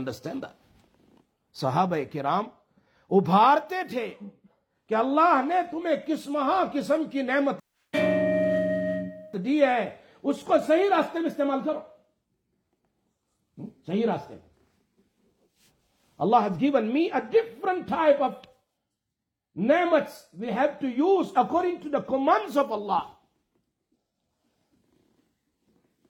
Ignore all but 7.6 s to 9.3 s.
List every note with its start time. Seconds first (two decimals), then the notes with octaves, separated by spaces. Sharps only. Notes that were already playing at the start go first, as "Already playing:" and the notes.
7.94 F#2 A#2 D4 D#5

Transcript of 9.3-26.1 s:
دی ہے، اس کو صحیح راستے میں استعمال کرو۔ صحیح راستے میں۔ اللہ has given me a different type of نعمت۔ We have to use according to the commands of Allah